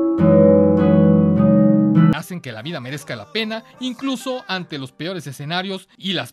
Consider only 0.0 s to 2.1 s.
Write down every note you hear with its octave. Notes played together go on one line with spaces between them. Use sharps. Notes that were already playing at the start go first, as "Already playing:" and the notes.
Already playing: C#4 E4
F#2 E3 G#3 D#4
F#3 C#4 G#4 B4
C#3 G#3 D#4
E3 A3 E4 B4